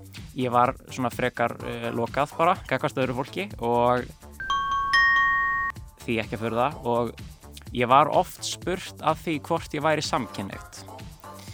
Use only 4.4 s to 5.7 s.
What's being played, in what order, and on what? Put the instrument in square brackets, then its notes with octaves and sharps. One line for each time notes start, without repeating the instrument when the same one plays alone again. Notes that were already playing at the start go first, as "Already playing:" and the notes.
Already playing: [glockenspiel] G6
C#6
C#6
C#6 A#6
C#6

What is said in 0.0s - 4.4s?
ég var svona frekar uh, lokað bara, gagast öðru fólki og